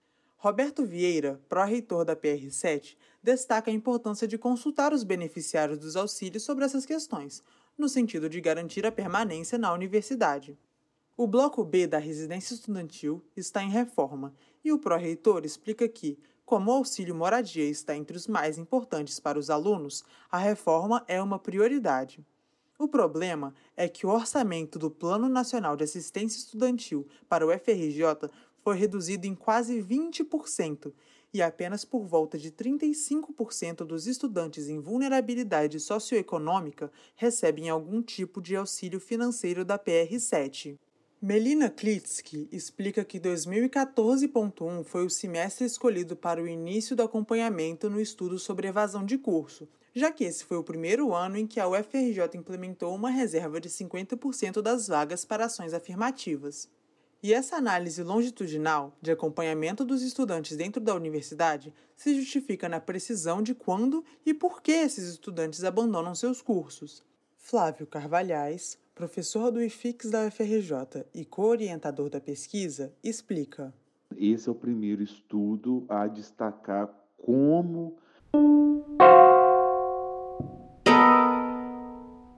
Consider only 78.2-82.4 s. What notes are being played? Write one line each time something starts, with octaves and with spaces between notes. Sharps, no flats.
D4
F#4 C5 F5
B3 A4 A#4 D#5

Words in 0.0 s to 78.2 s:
Roberto Vieira, pró-reitor da PR7, destaca a importância de consultar os beneficiários dos auxílios sobre essas questões, no sentido de garantir a permanência na universidade. O bloco B da residência estudantil está em reforma e o pró-reitor explica que, como o auxílio moradia está entre os mais importantes para os alunos, a reforma é uma prioridade. O problema é que o orçamento do Plano Nacional de Assistência Estudantil para o FRJ foi reduzido em quase 20%, e apenas por volta de 35% dos estudantes em vulnerabilidade socioeconômica recebem algum tipo de auxílio financeiro da PR7. Melina Klitsky explica que 2014.1 foi o semestre escolhido para o início do acompanhamento no estudo sobre evasão de curso, já que esse foi o primeiro ano em que a UFRJ implementou uma reserva de 50% das vagas para ações afirmativas. E essa análise longitudinal de acompanhamento dos estudantes dentro da universidade se justifica na precisão de quando e por que esses estudantes abandonam seus cursos. Flávio Carvalhais, professor do IFIX da UFRJ e co-orientador da pesquisa, explica. Esse é o primeiro estudo a destacar como